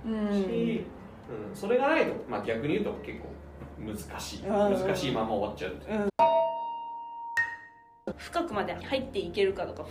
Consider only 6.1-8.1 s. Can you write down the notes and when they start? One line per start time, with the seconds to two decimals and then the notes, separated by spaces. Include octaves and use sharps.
6.19 E5 A#5
7.37 A#6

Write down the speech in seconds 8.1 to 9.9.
ん、深くまで入っていけるかとか。